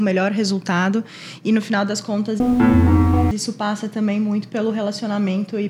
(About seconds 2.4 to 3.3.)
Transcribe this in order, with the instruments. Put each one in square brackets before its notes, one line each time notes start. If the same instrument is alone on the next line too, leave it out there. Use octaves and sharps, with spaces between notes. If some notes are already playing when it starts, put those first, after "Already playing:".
Already playing: [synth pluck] B3
[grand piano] A2
[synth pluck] F2
[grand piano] G#2
[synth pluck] B3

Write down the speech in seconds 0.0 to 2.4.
melhor resultado. E no final das contas,